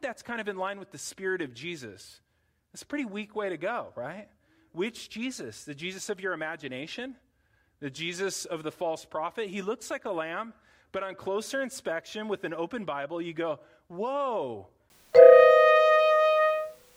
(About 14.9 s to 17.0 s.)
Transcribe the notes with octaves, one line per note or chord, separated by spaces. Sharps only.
B4 C5 D#5 E5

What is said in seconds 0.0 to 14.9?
that's kind of in line with the spirit of Jesus, that's a pretty weak way to go, right? Which Jesus? The Jesus of your imagination? The Jesus of the false prophet? He looks like a lamb, but on closer inspection with an open Bible, you go, whoa,